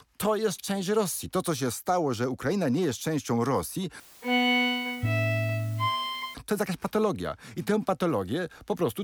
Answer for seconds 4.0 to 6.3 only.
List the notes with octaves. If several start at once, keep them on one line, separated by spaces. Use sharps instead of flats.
B3 F#5
A2 C4 D4 E5
C6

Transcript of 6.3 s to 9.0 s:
to jest jakaś patologia. I tę patologię po prostu